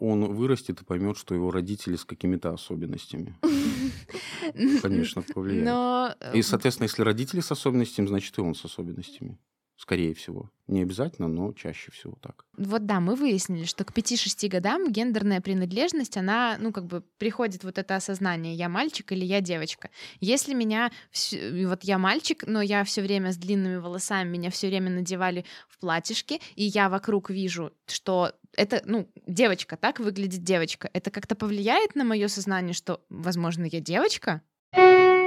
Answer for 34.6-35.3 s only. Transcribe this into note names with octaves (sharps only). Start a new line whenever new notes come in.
F#4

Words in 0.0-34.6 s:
Он вырастет и поймет, что его родители с какими-то особенностями. Конечно, повлияет. Но... И, соответственно, если родители с особенностями, значит, и он с особенностями. Скорее всего. Не обязательно, но чаще всего так. Вот да, мы выяснили, что к 5-6 годам гендерная принадлежность, она, ну, как бы приходит вот это осознание, я мальчик или я девочка. Если меня, вот я мальчик, но я все время с длинными волосами, меня все время надевали в платьишки, и я вокруг вижу, что это, ну, девочка, так выглядит девочка. Это как-то повлияет на мое сознание, что, возможно, я девочка?